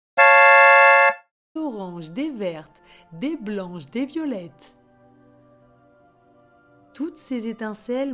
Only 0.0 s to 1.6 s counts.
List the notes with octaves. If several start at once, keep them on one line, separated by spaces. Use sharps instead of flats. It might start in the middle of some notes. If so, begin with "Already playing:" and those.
C#5 F5 A5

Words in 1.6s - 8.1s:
oranges, des vertes, des blanches, des violettes. Toutes ces étincelles